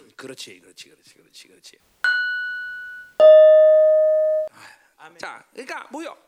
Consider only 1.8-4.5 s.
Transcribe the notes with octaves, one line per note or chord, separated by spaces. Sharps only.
F#6
D#5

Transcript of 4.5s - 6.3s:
아. 아멘. 자, 그러니까 뭐요?